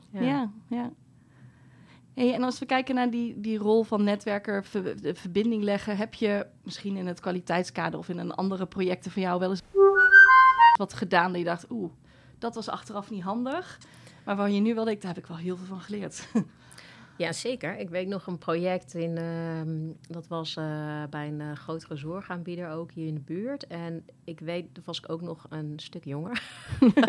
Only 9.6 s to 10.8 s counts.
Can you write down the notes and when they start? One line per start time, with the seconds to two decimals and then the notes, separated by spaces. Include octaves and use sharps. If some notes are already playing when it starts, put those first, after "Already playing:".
9.75 G4
9.95 F#6
10.10 G6
10.27 C6
10.58 A#5